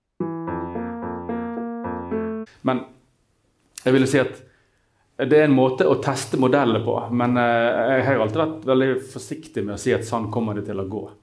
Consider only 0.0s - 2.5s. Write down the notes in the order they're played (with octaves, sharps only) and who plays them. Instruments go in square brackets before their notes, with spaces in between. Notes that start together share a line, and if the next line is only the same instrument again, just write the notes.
[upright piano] E3
F2
A#3
F2
A#3
A#3
F2
A3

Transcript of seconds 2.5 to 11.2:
Men jeg vil jo si at det er en måte å teste modellene på, men eh, jeg har alltid vært veldig forsiktig med å si at sånn kommer det til å gå.